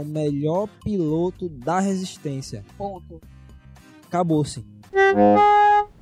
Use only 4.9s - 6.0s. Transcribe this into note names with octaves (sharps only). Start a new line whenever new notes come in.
G4
G#2
G#4